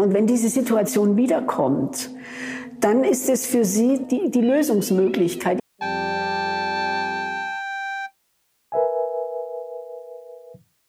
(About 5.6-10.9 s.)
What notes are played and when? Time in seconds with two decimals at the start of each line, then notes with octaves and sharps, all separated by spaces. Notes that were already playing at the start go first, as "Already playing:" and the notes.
5.82 F2 G3 G5 A5
8.72 A#4 B4 E5 G#5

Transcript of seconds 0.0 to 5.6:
Und wenn diese Situation wiederkommt, dann ist es für sie die, die Lösungsmöglichkeit.